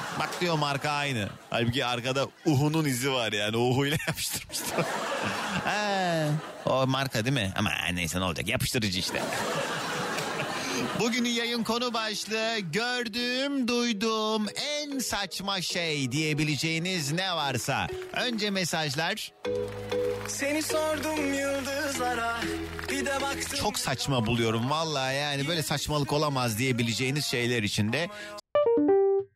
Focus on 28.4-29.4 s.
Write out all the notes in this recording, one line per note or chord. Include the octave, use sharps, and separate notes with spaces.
D5
A#4
D4
G4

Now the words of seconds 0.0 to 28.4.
Bak diyor marka aynı. Halbuki arkada Uhu'nun izi var yani. Uhu'yla yapıştırmışlar. ha, o marka değil mi? Ama neyse ne olacak yapıştırıcı işte. Bugünün yayın konu başlığı gördüğüm duyduğum en saçma şey diyebileceğiniz ne varsa. Önce mesajlar. Seni sordum yıldızlara. Çok saçma buluyorum vallahi yani böyle saçmalık olamaz diyebileceğiniz şeyler içinde